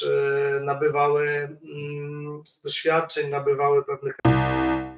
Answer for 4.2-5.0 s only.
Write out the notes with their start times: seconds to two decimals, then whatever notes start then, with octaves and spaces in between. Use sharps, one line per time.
4.25 C2